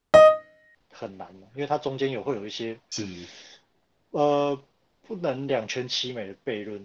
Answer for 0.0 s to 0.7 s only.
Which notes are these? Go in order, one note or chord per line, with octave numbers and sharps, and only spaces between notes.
D#5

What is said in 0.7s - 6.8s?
很难的，因为它中间有会有一些是，呃，不能两全其美的悖论。